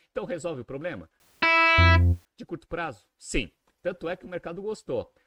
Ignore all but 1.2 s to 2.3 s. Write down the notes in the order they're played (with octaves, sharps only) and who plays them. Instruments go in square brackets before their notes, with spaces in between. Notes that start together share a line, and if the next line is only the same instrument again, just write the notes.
[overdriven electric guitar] E4
[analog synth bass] F2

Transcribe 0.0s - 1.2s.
Então resolve o problema?